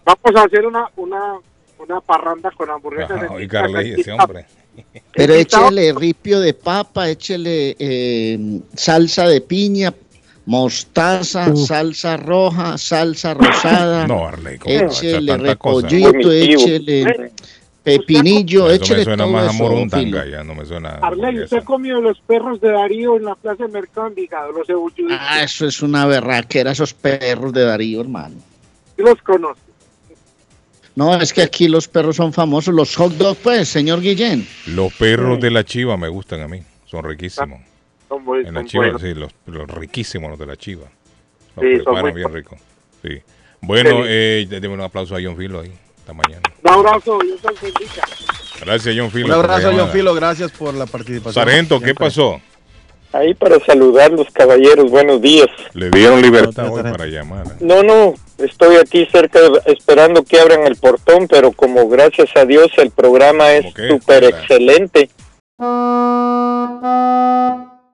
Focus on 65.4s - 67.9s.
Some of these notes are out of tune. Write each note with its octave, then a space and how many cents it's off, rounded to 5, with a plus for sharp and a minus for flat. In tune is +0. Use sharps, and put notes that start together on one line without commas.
B3 -30
B3 +25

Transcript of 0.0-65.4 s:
Vamos a hacer una, una, una parranda con hamburguesas. Ajá, en y mi Carley, casa. ese hombre. Pero échele ripio de papa, échele eh, salsa de piña, mostaza, salsa roja, salsa rosada. No, Arley, ¿cómo va a echar échele repollito, échele pepinillo, Eso me échele suena todo más eso, morondanga, Filo. ya no me suena. Arley, usted comió los perros de Darío en la plaza de Mercado Envigado, los ebulluditos. Ah, eso es una berraquera, esos perros de Darío, hermano. Sí los conoce. No, es que aquí los perros son famosos, los hot dogs, pues, señor Guillén. Los perros de la chiva me gustan a mí, son riquísimos. Son muy, En la son chiva, buenos. sí, los, los riquísimos los de la chiva. Los Sí, son muy bien buenos. rico. Sí. Bueno, Sí. eh, démosle un aplauso a John Filo ahí, esta mañana. Un abrazo y un salchicha. Gracias, John Filo. Un abrazo, John. Filo, gracias por la participación. Sargento, ¿qué Siempre. pasó? Ahí para saludar los caballeros, buenos días. Le dieron libertad hoy para llamar. No, no, estoy aquí cerca esperando que abran el portón, pero como gracias a Dios el programa es súper excelente,